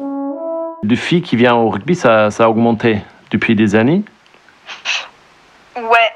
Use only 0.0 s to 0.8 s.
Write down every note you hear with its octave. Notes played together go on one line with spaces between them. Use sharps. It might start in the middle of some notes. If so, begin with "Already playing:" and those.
Already playing: C#4
E4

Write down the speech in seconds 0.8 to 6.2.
de filles qui viennent au rugby, ça, ça a augmenté depuis des années? Ouais,